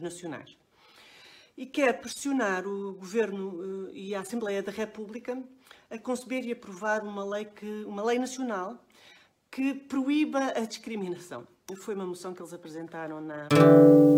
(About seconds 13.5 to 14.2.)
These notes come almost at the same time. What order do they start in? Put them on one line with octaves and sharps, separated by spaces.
D3 E3 G4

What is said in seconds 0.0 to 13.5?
nacionais. E quer pressionar o Governo eh, e a Assembleia da República a conceber e aprovar uma lei, que, uma lei nacional que proíba a discriminação. Foi uma moção que eles apresentaram na,